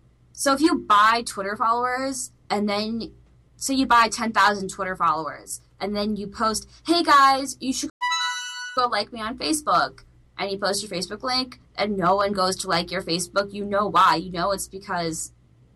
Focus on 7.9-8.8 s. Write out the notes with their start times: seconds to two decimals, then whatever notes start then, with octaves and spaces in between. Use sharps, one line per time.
8.02 B5
8.11 E6
8.20 F#6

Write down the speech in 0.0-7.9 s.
so if you buy Twitter followers, and then say you buy ten thousand Twitter followers, and then you post, "Hey guys, you should